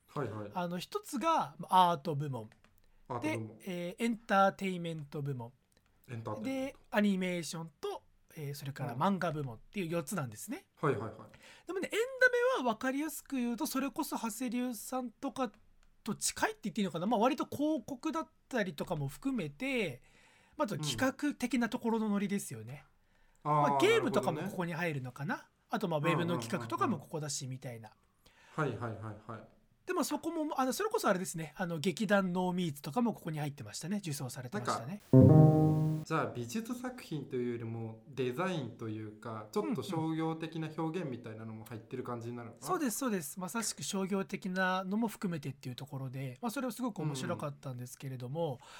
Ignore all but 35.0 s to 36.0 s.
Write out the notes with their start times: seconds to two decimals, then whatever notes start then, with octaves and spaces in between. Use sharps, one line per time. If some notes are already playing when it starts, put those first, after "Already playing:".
35.13 C3
35.21 G2
35.29 D#3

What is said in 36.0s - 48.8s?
じゃあ美術作品というよりもデザインというかちょっと商業的な表現みたいなのも入ってる感じになるのかな？そうですそうです。まさしく商業的なのも含めてっていうところで、まあ、それはすごく面白かったんですけれども、